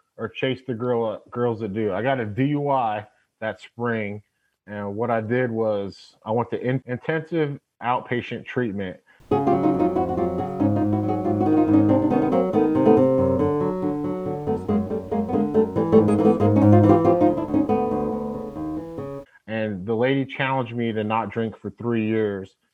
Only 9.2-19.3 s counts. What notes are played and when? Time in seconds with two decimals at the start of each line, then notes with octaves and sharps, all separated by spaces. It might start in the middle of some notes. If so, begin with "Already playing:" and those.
9.31 C#3 F#4 G#4
9.47 F4 G4
9.53 F#3
9.63 D#4 F4
9.74 F2
9.79 D#4 F4
9.95 F2 E4 F#4
10.09 F#4
10.17 F#3 F4 G4
10.38 C#3 F#4 G#4
10.60 G#2 C#4 D#4
10.76 D#4 F4
10.81 G#2
10.92 E4 F#4
11.03 F#3
11.08 F#4 G#4
11.24 G#2 F4 G4
11.40 E4 F#4
11.46 D#3
11.52 F#4
11.57 D#4 F4
11.67 G#2 E4
11.73 C#4 D#4
11.88 C3 C4 D4
12.02 D4
12.10 D#3 B3 C#4
12.22 B3
12.32 F#3 A#3 C4
12.53 D#3 A3 B3
12.75 C3
12.85 A3 B3
12.97 C3
13.18 F#2
13.39 D3
13.60 F#3
13.82 D3
14.04 F#3
14.26 D3
14.47 F#2 A3 B3
14.68 F#2 G#3 A#3
14.90 F#2 G3 A3
15.11 F#2 G#3 A#3
15.28 B3
15.33 D3 G#3 A#3
15.54 F#2 G3 A3
15.76 E3 G3 A3
15.92 G3 A3
15.98 G#2
16.08 G#3 A#3
16.19 E3 A#3
16.25 A3 B3
16.40 G#2 G#3 A#3
16.56 C#4 D#4
16.62 G#2
16.72 D#4 F4
16.83 E3
16.89 F4 G4
17.05 F3 F4 G4
17.21 D#4 F4
17.26 D2
17.37 D4 E4
17.48 D2
17.54 C#4 D#4
17.69 D2 A3 B3
17.91 D2
18.12 D2
18.34 C#3
18.56 D#2
18.77 E3
18.98 C#3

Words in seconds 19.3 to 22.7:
and the lady challenged me to not drink for three years.